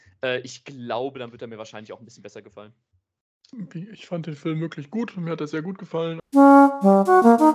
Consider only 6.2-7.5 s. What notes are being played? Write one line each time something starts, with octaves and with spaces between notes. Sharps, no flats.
C#4
G3
F#4
A#3
D#4